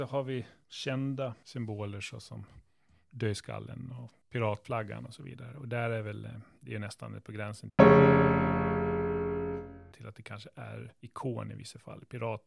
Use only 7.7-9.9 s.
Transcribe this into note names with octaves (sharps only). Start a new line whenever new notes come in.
F1 C#3 C#5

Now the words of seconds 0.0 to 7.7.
har vi kända symboler såsom dödskallen och piratflaggan och så vidare. Och där är väl, eh, det är nästan på gränsen